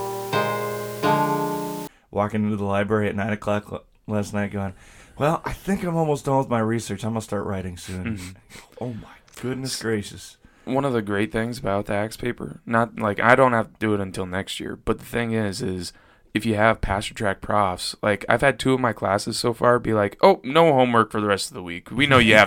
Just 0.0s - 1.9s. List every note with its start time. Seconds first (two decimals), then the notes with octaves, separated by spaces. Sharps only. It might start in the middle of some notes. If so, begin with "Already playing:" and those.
Already playing: A#2 G3
0.33 A#2 G#3 C5
1.03 D3 F3 G#3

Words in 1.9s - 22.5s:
walking into the library at nine o'clock l- last night, going, "Well, I think I'm almost done with my research. I'm gonna start writing soon." Mhm. Oh my goodness gracious! one of the great things about the axe paper not like i don't have to do it until next year but the thing is is if you have pastor track profs like i've had two of my classes so far be like oh no homework for the rest of the week we know you have